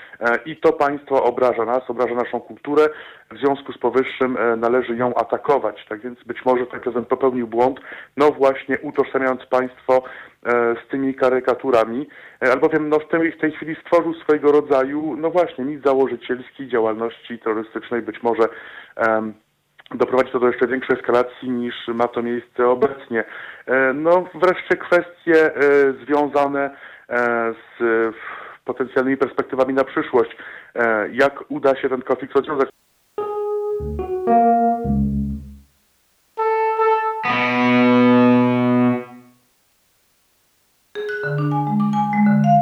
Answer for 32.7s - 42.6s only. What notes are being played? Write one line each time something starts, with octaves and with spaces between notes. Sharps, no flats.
G#4
D2
F#4
A#3
C#2
A4
A4
B2 B3
G#4
F#6
D3
D4
G#5
G#3
D6
G#5
G#3
D3
F5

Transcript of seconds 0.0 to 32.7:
e, i to państwo obraża nas, obraża naszą kulturę, w związku z powyższym e, należy ją atakować. Tak więc być może tutaj prezydent popełnił błąd, no właśnie utożsamiając państwo e, z tymi karykaturami, e, albowiem no w tej, w tej chwili stworzył swojego rodzaju, no właśnie, mit założycielski działalności terrorystycznej, być może em, doprowadzi to do jeszcze większej eskalacji niż ma to miejsce obecnie. E, No wreszcie kwestie e, związane e, z potencjalnymi perspektywami na przyszłość. Jak uda się ten konflikt rozwiązać?